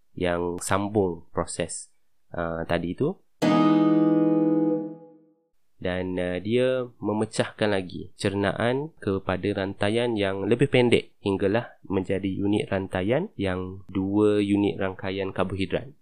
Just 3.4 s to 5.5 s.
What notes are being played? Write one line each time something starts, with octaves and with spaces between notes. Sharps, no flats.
E3 G#3 B3 D#4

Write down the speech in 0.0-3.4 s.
yang sambung proses uh, tadi itu